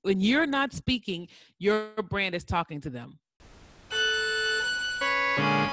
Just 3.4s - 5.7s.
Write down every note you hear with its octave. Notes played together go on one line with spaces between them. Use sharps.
A4 F#6
C#4 B4 C#5
A#2 D3 G#3 C#4 B5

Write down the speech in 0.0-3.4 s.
When you're not speaking, your brand is talking to them.